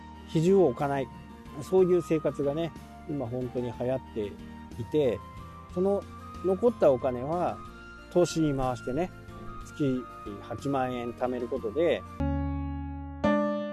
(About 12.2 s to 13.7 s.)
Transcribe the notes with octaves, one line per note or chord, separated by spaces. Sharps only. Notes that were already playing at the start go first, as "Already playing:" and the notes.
Already playing: D#2 D3 A#3 C#4
G#3 D4